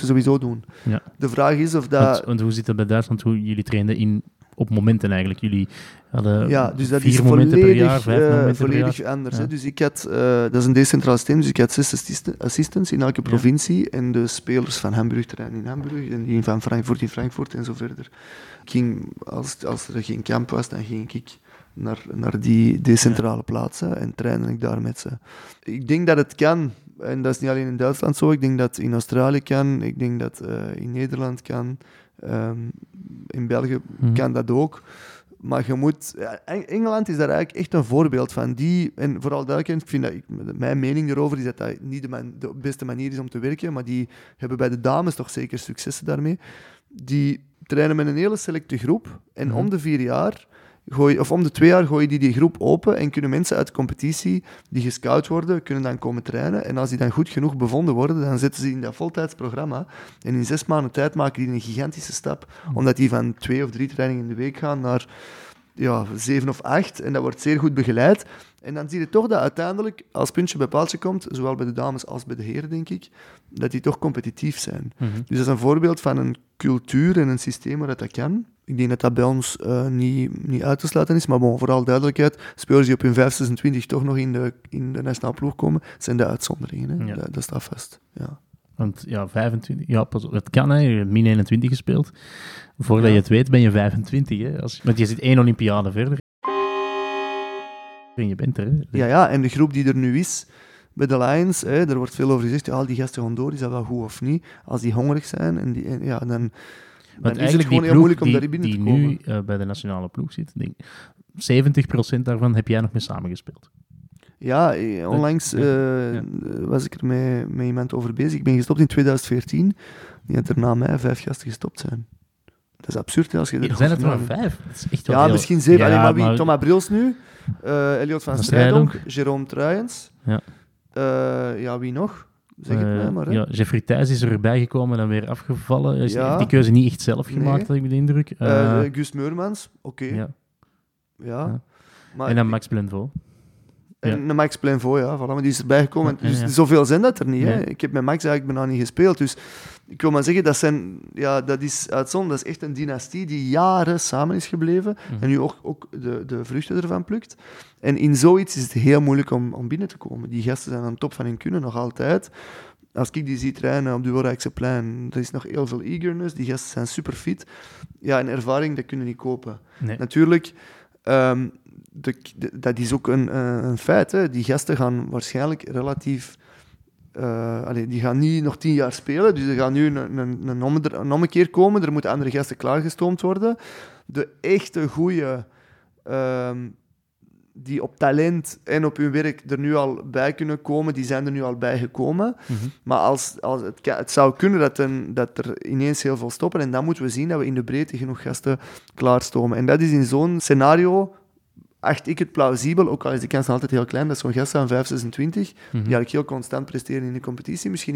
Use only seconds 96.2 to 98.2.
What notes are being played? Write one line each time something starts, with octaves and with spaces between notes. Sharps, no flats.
C#4 G4 D#5 C6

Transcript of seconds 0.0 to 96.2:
we sowieso doen. Ja. De vraag is of Want, dat... want hoe zit dat bij Duitsland? Hoe jullie trainden in, op momenten eigenlijk? Jullie hadden Ja, dus dat vier is momenten volledig, per jaar, vijf eh, momenten per volledig jaar. anders. Ja. Hè. Dus ik had, eh, dat is een decentraal systeem, dus ik had zes assisten- assistants in elke Ja. provincie en de spelers van Hamburg trainen in Hamburg en die van Frankfurt in Frankfurt en zo verder. Ik ging, als, als er geen kamp was, dan ging ik naar, naar die decentrale plaatsen en trainde ik daar met ze. Ik denk dat het kan, En dat is niet alleen in Duitsland zo. Ik denk dat in Australië kan. Ik denk dat uh, in Nederland kan. Um, in België Mhm. kan dat ook. Maar je moet... ja, Eng- Engeland is daar eigenlijk echt een voorbeeld van. Die, en vooral duidelijkheid, ik vind dat... ik- Mijn mening erover is dat dat niet de, man- de beste manier is om te werken. Maar die hebben bij de dames toch zeker successen daarmee. Die trainen met een hele selecte groep. En Mhm. om de vier jaar... Of om de twee jaar gooi je die, die groep open en kunnen mensen uit de competitie die gescout worden, kunnen dan komen trainen. En als die dan goed genoeg bevonden worden, dan zetten ze in dat voltijdsprogramma. En in zes maanden tijd maken die een gigantische stap, omdat die van twee of drie trainingen in de week gaan naar ja, zeven of acht. En dat wordt zeer goed begeleid. En dan zie je toch dat uiteindelijk, als puntje bij paaltje komt, zowel bij de dames als bij de heren, denk ik, dat die toch competitief zijn. Mhm. Dus dat is een voorbeeld van een cultuur en een systeem waar dat, dat kan. Ik denk dat dat bij ons eh, niet, niet uit te sluiten is. Maar bon, vooral duidelijkheid, spelers die op hun 5, 26 toch nog in de, in de nationale ploeg komen, zijn de uitzonderingen. Hè? Ja. Dat, dat staat vast. Ja. Want ja, 25, ja, pas op, het kan, hè. Je hebt min 21 gespeeld. Voordat Ja. je het weet, ben je 25. Hè. Als, want je zit één Olympiade verder